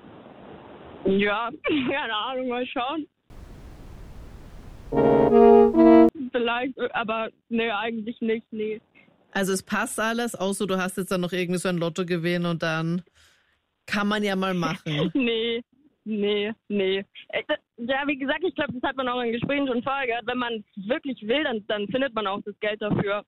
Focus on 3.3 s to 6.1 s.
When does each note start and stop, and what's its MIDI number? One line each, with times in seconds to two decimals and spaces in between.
4.92 5.26 39
4.92 5.26 49
4.92 5.26 57
4.92 5.26 70
5.29 5.66 58
5.29 5.66 68
5.75 6.04 58
5.75 6.04 64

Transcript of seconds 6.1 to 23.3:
Vielleicht, aber nee, eigentlich nicht, nee. Also es passt alles, außer du hast jetzt dann noch irgendwie so ein Lottogewinn und dann kann man ja mal machen. nee, nee, nee. Äh, ja, wie gesagt, ich glaube, das hat man auch in Gesprächen schon vorher gehört. Wenn man wirklich will, dann, dann findet man auch das Geld dafür.